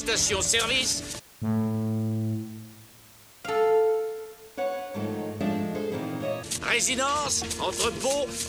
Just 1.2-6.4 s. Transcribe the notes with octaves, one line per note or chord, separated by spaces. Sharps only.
A2
A4 F5
B4 C#5 F#5
G#2 D#3 F3 A3 D#4
F3 G#3 A3 D4 D5 E5
G#4 A4 C5
A#2 D#3 E3 C4 E4
A#2 C#5 D#5 E5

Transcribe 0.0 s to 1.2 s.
stations-service,